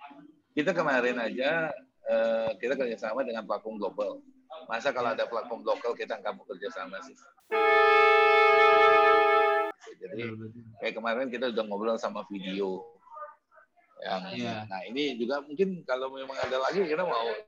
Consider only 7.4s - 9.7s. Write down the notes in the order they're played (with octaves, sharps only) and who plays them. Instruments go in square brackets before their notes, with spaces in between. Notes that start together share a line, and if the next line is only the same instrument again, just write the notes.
[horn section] E4 G#4 A4